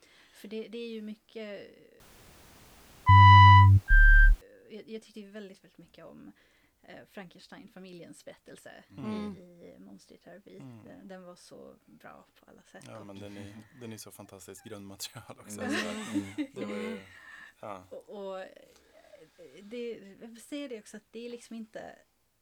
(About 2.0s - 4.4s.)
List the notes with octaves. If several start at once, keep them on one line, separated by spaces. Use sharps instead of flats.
G2 B5
D1 G6